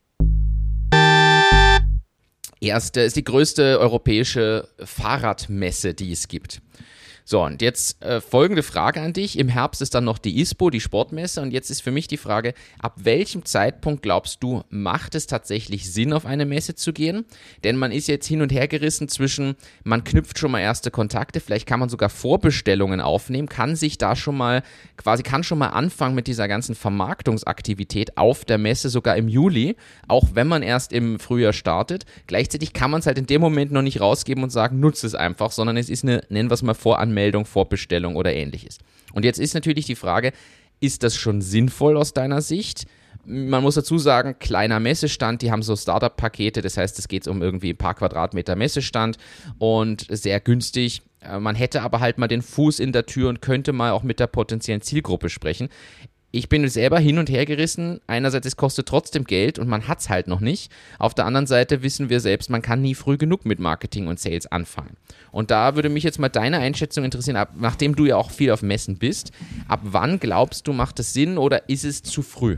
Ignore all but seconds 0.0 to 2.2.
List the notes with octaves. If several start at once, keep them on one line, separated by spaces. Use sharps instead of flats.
G#1
D#3 G4 A5
G1